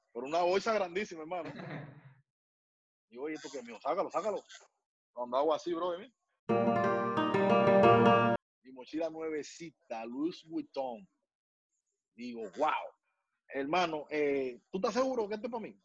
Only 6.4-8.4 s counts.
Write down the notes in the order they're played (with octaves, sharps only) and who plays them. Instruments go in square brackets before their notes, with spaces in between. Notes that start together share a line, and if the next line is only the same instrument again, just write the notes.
[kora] A#2 G3 A#3
A#3
F4
G4
D#4
G3
A#3
G3
A#2 G3 A#3
A#3